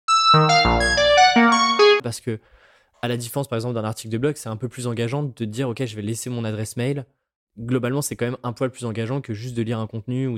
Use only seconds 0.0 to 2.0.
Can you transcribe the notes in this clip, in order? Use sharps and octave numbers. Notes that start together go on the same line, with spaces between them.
E6
D#3
F5
A#1
G#6
D5
F#5
A#3
C#6
G#4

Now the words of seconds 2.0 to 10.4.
Parce que à la différence, par exemple, d'un article de blog, c'est un peu plus engageant de te dire, OK, je vais laisser mon adresse mail. Globalement, c'est quand même un poil plus engageant que juste de lire un contenu ou